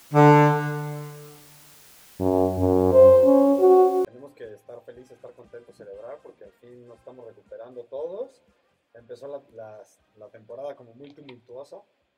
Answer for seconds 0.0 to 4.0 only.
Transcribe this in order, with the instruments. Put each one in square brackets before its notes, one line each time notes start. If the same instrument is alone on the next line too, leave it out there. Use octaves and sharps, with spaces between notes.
[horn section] D3
[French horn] F#2
F#2
C5
C#4
F#4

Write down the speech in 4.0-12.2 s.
tenemos que estar felices, estar contentos, celebrar, porque al fin nos estamos recuperando todos. Empezó la, la- la temporada como muy tumultuosa,